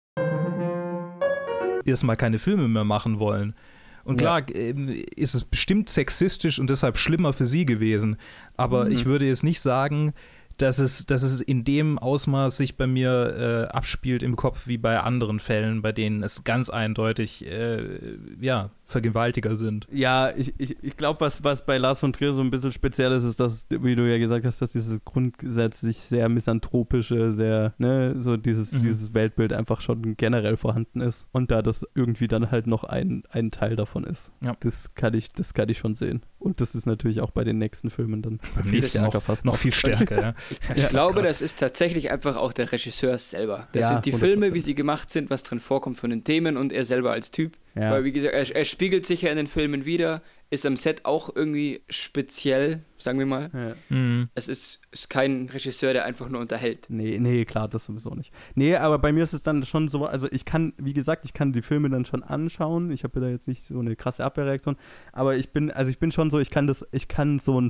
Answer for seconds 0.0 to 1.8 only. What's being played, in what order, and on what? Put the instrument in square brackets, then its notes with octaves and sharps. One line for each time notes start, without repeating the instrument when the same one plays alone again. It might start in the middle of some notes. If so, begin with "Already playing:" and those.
[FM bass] D#3 [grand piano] C5
[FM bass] D#3
F3
F3
[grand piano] C#5
A#4
F#4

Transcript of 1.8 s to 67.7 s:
erstmal keine Filme mehr machen wollen. Und klar, ja. Ähm, ist es bestimmt sexistisch und deshalb schlimmer für sie gewesen. Aber mhm. ich würde jetzt nicht sagen, dass es, dass es in dem Ausmaß sich bei mir äh, abspielt im Kopf wie bei anderen Fällen, bei denen es ganz eindeutig äh, ja, Vergewaltiger sind. Ja, ich, ich, ich glaube, was, was bei Lars von Trier so ein bisschen speziell ist, ist, dass, wie du ja gesagt hast, dass dieses grundsätzlich sehr misanthropische, sehr, ne, so dieses, mhm. dieses Weltbild einfach schon generell vorhanden ist. Und da das irgendwie dann halt noch ein, ein Teil davon ist. Ja. Das kann ich, das kann ich schon sehen. Und das ist natürlich auch bei den nächsten Filmen dann viel stärker, fast noch viel stärker. Ja. Ich, ja, glaube, krass. das ist tatsächlich einfach auch der Regisseur selber. Das ja, sind die 100%. Filme, wie sie gemacht sind, was drin vorkommt von den Themen und er selber als Typ. Ja. Weil, wie gesagt, er, er, spiegelt sich ja in den Filmen wieder, ist am Set auch irgendwie speziell, sagen wir mal. Ja. Mhm. Es ist, ist, kein Regisseur, der einfach nur unterhält. Nee, nee, klar, das sowieso nicht. Nee, aber bei mir ist es dann schon so, also ich kann, wie gesagt, ich kann die Filme dann schon anschauen. Ich habe da jetzt nicht so eine krasse Abwehrreaktion, aber ich bin, also ich bin schon so, ich kann das, ich kann so ein